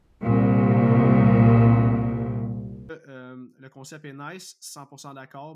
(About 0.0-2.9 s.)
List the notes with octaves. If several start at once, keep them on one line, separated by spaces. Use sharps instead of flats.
C2 A#2